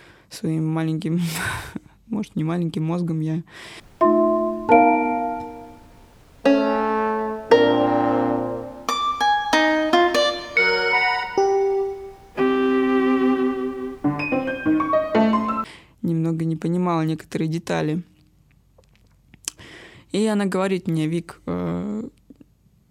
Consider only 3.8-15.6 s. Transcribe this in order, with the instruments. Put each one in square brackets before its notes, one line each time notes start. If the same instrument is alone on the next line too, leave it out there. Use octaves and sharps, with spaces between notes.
[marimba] A3 D#4 F4 [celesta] E5 C6
[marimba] B3 D#4 C#5 [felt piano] A#4 F5 [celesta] A5 D7
[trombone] A3 [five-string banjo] C#4
[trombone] A#2 [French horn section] C4 D4 [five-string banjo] A#4
[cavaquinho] D6
G#5
D#4
F4
D5
[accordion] F#3 A#4 F#6 [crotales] C#7
[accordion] F#5 A#5 B5
[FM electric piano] G4
[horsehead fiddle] C4 G4
[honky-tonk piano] D3
D#7
C4
G6
D#3
C#6
D#5
A3
C6
E6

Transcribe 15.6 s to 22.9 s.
немного не понимала некоторые детали. И она говорит мне, Вик, э,